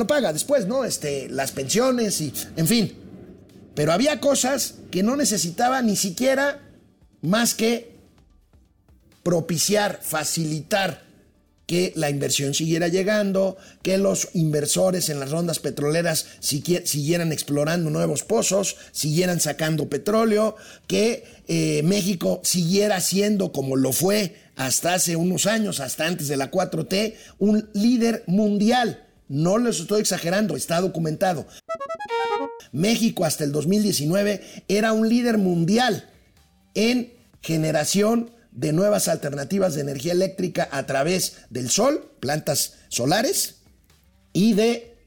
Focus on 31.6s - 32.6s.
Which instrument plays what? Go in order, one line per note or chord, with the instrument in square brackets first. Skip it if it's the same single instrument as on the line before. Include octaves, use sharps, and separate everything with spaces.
[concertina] E5
C#5
E5
G#5
[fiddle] A#4
[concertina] G5
G#4
C#4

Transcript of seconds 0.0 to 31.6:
lo paga después, ¿no? Este, las pensiones y, en fin. Pero había cosas que no necesitaba ni siquiera más que propiciar, facilitar que la inversión siguiera llegando, que los inversores en las rondas petroleras siguieran explorando nuevos pozos, siguieran sacando petróleo, que eh, México siguiera siendo, como lo fue hasta hace unos años, hasta antes de la 4T, un líder mundial. No les estoy exagerando, está documentado.